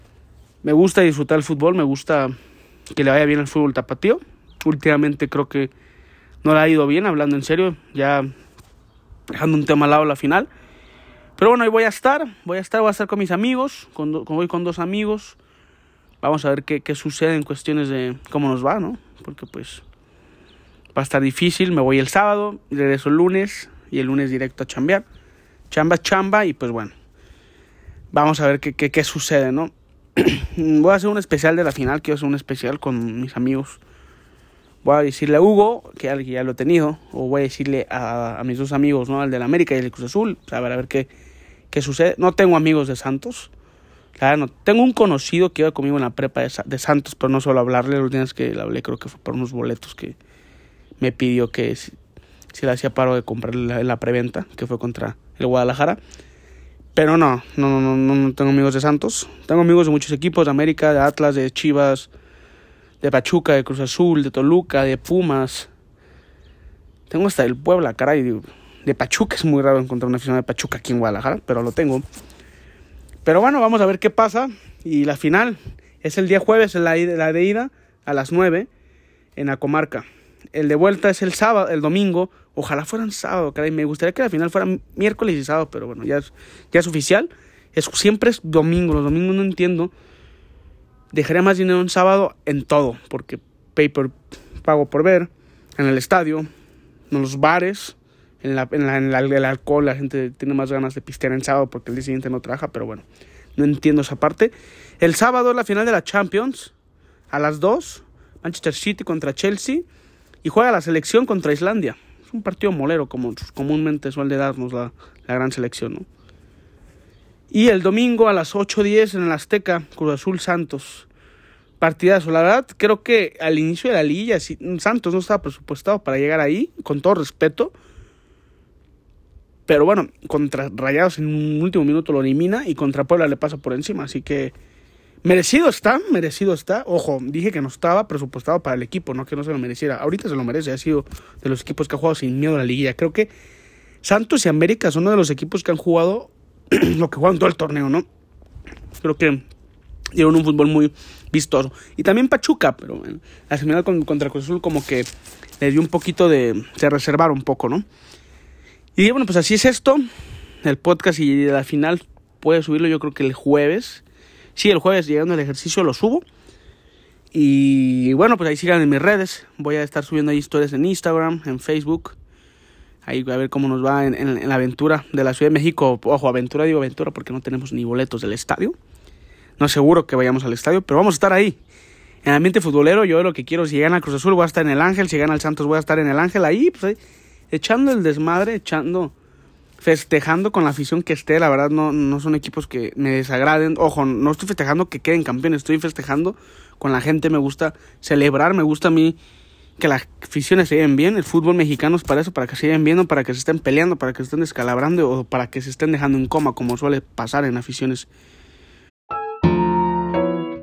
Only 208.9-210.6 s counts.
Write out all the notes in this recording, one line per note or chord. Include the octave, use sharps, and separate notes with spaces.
A4 G#5 E6
D2 F3 A#5
B3 E4 C#5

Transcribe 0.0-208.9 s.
Me gusta disfrutar el fútbol, me gusta que le vaya bien el fútbol tapatío. últimamente creo que no le ha ido bien, hablando en serio, ya dejando un tema al lado la final. Pero bueno, ahí voy a estar, voy a estar, voy a estar con mis amigos, con, voy con dos amigos. Vamos a ver qué, qué sucede en cuestiones de cómo nos va, ¿no? Porque pues va a estar difícil. Me voy el sábado, regreso el lunes y el lunes directo a chambear. Chamba, chamba y pues bueno. Vamos a ver qué, qué, qué sucede, ¿no? voy a hacer un especial de la final, quiero hacer un especial con mis amigos. Voy a decirle a Hugo, que ya lo he tenido, o voy a decirle a, mis dos amigos, ¿no? Al del América y el Cruz Azul, a ver, a ver qué, qué sucede. No tengo amigos de Santos. Claro, no. Tengo un conocido que iba conmigo en la prepa de, Santos, pero no solo hablarle, los días que le hablé creo que fue por unos boletos que me pidió que si, le hacía paro de comprar la, la preventa, que fue contra el Guadalajara. Pero no, no, no, no, tengo amigos de Santos. Tengo amigos de muchos equipos, de América, de Atlas, de Chivas, de Pachuca, de Cruz Azul, de Toluca, de Pumas. Tengo hasta el Puebla, caray. De Pachuca es muy raro encontrar una afición de Pachuca aquí en Guadalajara, pero lo tengo. Pero bueno, vamos a ver qué pasa. Y la final es el día jueves, la, la de ida, a las 9, en la comarca. El de vuelta es el sábado, el domingo. Ojalá fueran sábado, caray. Me gustaría que la final fuera miércoles y sábado, pero bueno, ya es, ya es oficial. Es, siempre es domingo. Los domingos no entiendo. Dejaría más dinero en sábado en todo, porque paper pago por ver, en el estadio, en los bares, en, la, en, la, en el alcohol. La gente tiene más ganas de pistear en sábado porque el día siguiente no trabaja, pero bueno, no entiendo esa parte. El sábado es la final de la Champions, a las 2, Manchester City contra Chelsea y juega la selección contra Islandia. Es un partido molero, como comúnmente suele darnos la, la gran selección, ¿no? Y el domingo a las 8.10 en el Azteca, Cruz Azul Santos. Partidazo. La verdad, creo que al inicio de la liga, Santos no estaba presupuestado para llegar ahí, con todo respeto. Pero bueno, contra Rayados en un último minuto lo elimina y contra Puebla le pasa por encima. Así que Merecido está, merecido está. Ojo, dije que no estaba presupuestado para el equipo, no que no se lo mereciera. Ahorita se lo merece, ha sido de los equipos que ha jugado sin miedo a la liguilla. Creo que Santos y América son uno de los equipos que han jugado lo que juegan todo el torneo, ¿no? Creo que dieron un fútbol muy vistoso. Y también Pachuca, pero bueno, la final contra Cruz Azul como que le dio un poquito de... se reservaron un poco, ¿no? Y bueno, pues así es esto. El podcast y la final puede subirlo yo creo que el jueves. Sí, el jueves llegando al ejercicio lo subo. Y bueno, pues ahí sigan en mis redes. Voy a estar subiendo ahí historias en Instagram, en Facebook. Ahí a ver cómo nos va en, la aventura de la Ciudad de México. Ojo, aventura digo aventura porque no tenemos ni boletos del estadio. No seguro que vayamos al estadio, pero vamos a estar ahí. En el ambiente futbolero, yo lo que quiero, si llegan a Cruz Azul, voy a estar en el Ángel. Si llegan al Santos, voy a estar en el Ángel. Ahí, pues ahí, echando el desmadre, echando festejando con la afición que esté. La verdad, no, no son equipos que me desagraden. Ojo, no estoy festejando que queden campeones, estoy festejando con la gente. Me gusta celebrar, me gusta a mí que las aficiones se lleven bien. El fútbol mexicano es para eso, para que se lleven bien, para que se estén peleando, para que se estén descalabrando o para que se estén dejando en coma, como suele pasar en aficiones